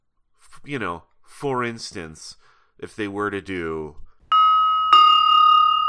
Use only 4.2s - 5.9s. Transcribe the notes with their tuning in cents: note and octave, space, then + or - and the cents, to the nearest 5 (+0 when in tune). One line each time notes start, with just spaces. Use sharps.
D#6 +40
D#6 -10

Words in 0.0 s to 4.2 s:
you know, for instance, if they were to do